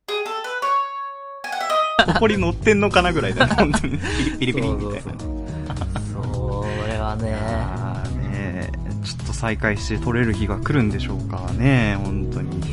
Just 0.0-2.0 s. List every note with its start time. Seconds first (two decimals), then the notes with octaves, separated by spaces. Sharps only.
0.08 G#4
0.26 A4
0.44 B4
0.62 C#5
1.44 G#5
1.52 F#5
1.60 E5
1.70 D#5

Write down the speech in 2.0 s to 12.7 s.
こに乗ってんのかなぐらいだね、本当に。ピリピリピリみたいな。そうそうそう。それはね、再開して撮れる日が来るんでしょうかね、本当にい。